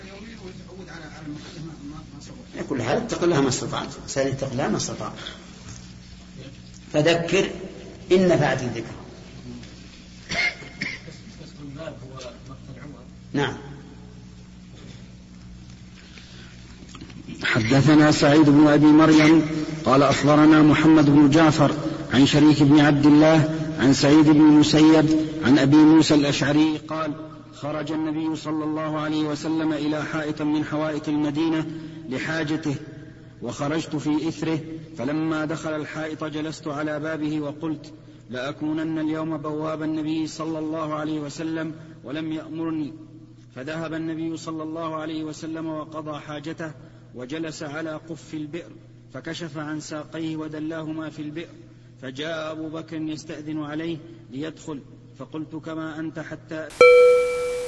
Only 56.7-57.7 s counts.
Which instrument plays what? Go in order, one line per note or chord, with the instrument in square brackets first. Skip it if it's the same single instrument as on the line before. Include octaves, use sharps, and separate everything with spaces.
[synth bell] B4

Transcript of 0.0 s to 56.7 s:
يومين ويتعود على على المحل ما ما سوى. كل حال اتق الله ما استطعت، سأل اتق الله ما استطعت. فذكر إن نفعت الذكر. الباب هو مقتل عمر نعم حدثنا سعيد بن أبي مريم قال أخبرنا محمد بن جعفر عن شريك بن عبد الله عن سعيد بن المسيب عن أبي موسى الأشعري قال خرج النبي صلى الله عليه وسلم إلى حائط من حوائط المدينة لحاجته وخرجت في إثره فلما دخل الحائط جلست على بابه وقلت لأكونن اليوم بواب النبي صلى الله عليه وسلم ولم يأمرني. فذهب النبي صلى الله عليه وسلم وقضى حاجته وجلس على قف البئر فكشف عن ساقيه ودلاهما في البئر فجاء أبو بكر يستأذن عليه ليدخل. فقلت كما أنت حتى